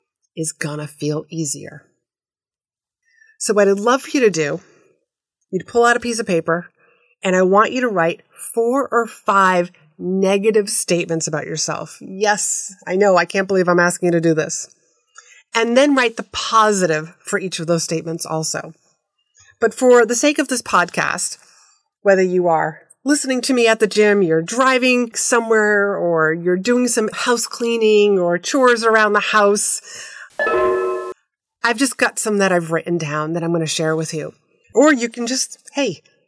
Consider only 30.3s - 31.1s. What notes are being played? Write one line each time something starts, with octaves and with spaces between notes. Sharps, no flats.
D#5
A#4
F#4